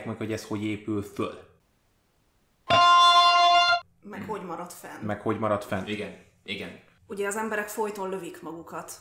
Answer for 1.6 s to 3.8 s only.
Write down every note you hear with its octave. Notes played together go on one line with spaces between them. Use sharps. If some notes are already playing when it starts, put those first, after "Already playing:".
F5 C6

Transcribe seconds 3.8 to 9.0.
Meg mm. hogy marad fenn. Meg hogy marad fenn. Igen, igen. Ugye az emberek folyton lövik magukat,